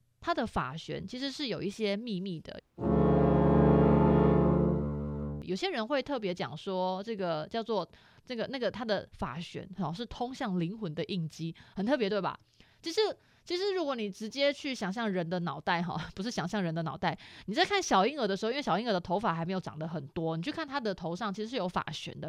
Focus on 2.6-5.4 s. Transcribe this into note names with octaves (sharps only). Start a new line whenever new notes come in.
D2 A2 C#3 F3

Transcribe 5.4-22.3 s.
有些人会特别讲说，这个叫做这个那个它的法旋，好像，是通向灵魂的印记，很特别，对吧？其实。其实，如果你直接去想象人的脑袋，哈，不是想象人的脑袋，你在看小婴儿的时候，因为小婴儿的头发还没有长得很多，你去看他的头上其实是有发旋的。